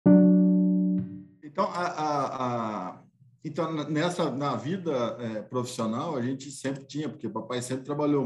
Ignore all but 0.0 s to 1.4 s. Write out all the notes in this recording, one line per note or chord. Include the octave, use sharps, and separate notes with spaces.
F#3 D4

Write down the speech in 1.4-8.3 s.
Então, a, a, a, então nessa, na vida é, profissional, a gente sempre tinha, porque o papai sempre trabalhou